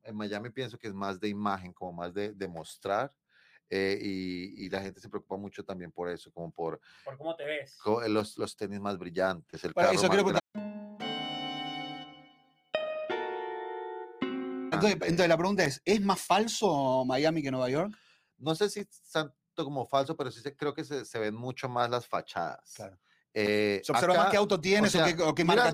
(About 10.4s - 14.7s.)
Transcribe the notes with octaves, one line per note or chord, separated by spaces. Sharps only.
G#3 A5
D#2 D3 C4 C5 F#5
D#5
F4 F#4 A4 A#4
C4 F#4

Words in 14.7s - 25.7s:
Entonces, entonces la pregunta es, ¿es más falso Miami que Nueva York? no sé si tanto como falso, pero sí se- creo que se, se ven mucho más las fachadas. Claro. Eh, ¿Se observa acá- más qué auto tienes o, sea, qué, o qué mira- marca